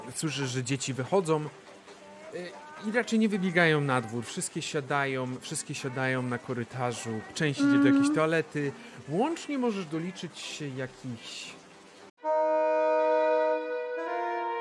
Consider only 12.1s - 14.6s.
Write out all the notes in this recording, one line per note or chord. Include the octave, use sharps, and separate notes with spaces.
D#4 B4
E4
F4 A#4